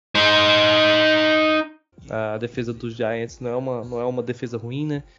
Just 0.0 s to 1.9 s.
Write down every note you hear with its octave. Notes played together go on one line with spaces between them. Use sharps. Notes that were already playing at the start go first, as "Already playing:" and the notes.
D#4 C5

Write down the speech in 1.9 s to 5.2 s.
a defesa dos Giants não é uma, não é uma defesa ruim, né?